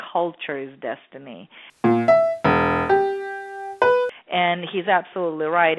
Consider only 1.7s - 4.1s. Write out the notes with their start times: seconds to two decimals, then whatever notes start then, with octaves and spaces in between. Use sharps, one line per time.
1.84 A#2
2.08 E5
2.44 E1
2.89 G4
3.82 B4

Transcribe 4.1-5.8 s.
And he's absolutely right.